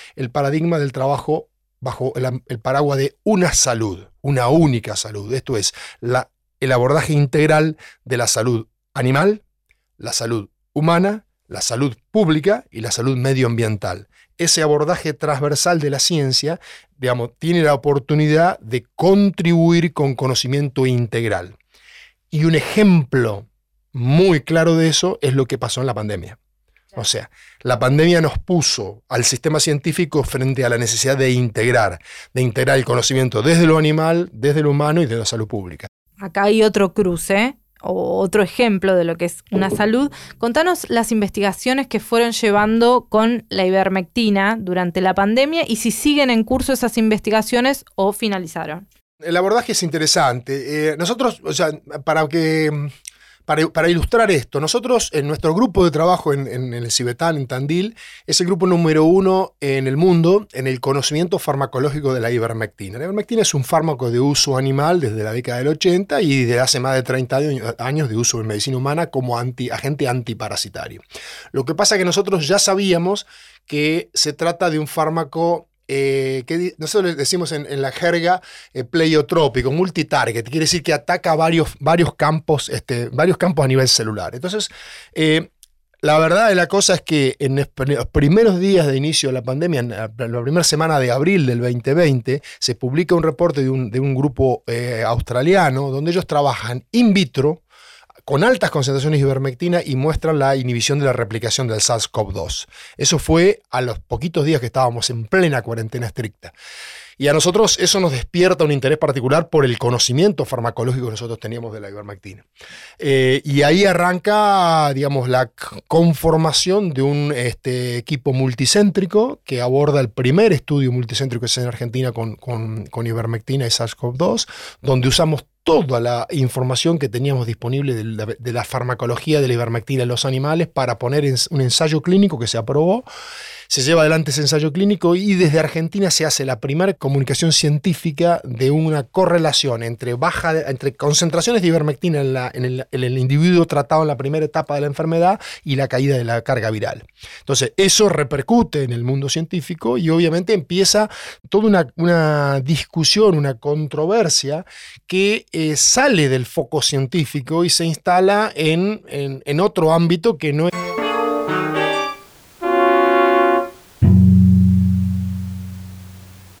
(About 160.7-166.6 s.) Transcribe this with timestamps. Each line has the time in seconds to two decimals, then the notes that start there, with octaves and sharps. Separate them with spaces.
160.72 F3 A3 C#6
160.97 A3 A#3 D4 G#4
161.48 D#3 F#3 D#4
161.75 C#4 D4 G4
161.92 D6
162.63 B3 C#4 F4 F#4
164.02 F#2 A#2 E3 F#3